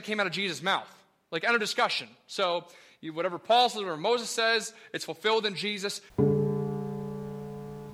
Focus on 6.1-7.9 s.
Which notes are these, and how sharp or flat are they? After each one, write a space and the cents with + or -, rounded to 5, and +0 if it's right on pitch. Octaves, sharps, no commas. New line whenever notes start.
D3 -35 G3 +40 A4 -35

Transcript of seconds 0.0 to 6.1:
came out of Jesus' mouth. Like, end of discussion. So, you, whatever Paul says or Moses says, it's fulfilled in Jesus.